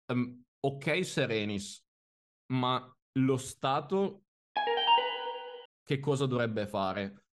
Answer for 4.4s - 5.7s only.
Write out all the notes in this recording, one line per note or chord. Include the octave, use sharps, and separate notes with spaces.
G#5
A#4
G5
A#5
B4